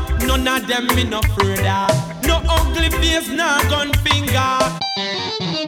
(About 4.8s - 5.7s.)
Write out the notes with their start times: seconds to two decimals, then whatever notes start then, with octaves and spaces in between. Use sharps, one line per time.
4.82 G5
4.97 G3
5.14 F#4 A#4
5.28 A4
5.40 E3 F#3
5.53 D#4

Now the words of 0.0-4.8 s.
none of them me no afraid of. No ugly face, no gun finger.